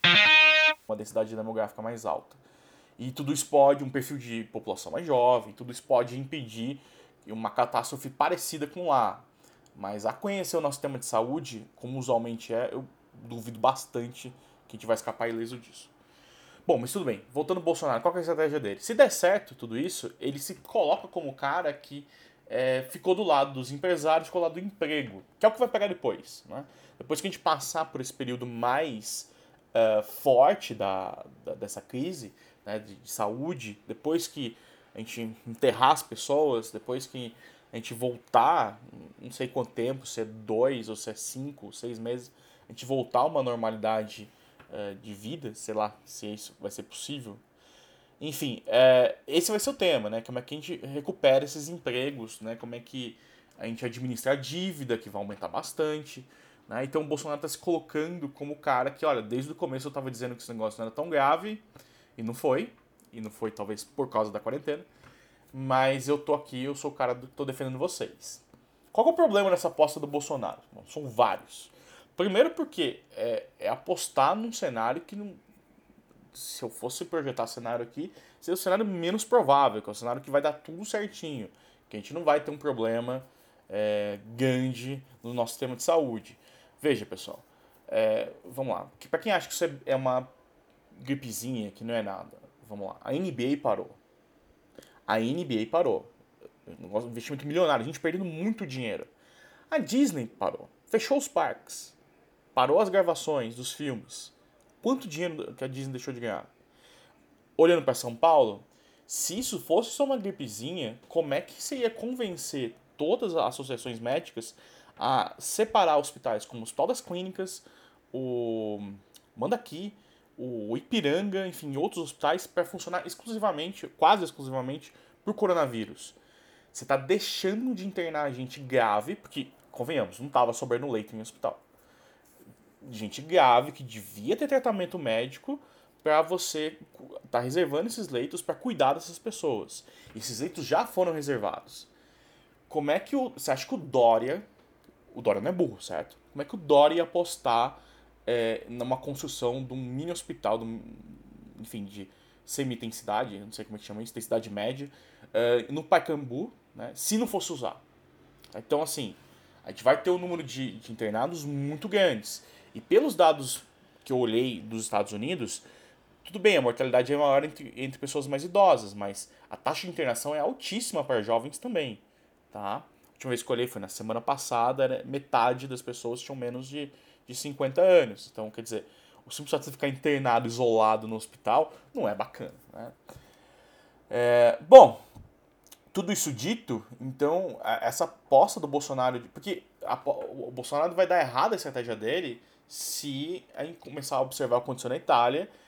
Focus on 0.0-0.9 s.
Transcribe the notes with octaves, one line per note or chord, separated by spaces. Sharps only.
F3
G#3
D#4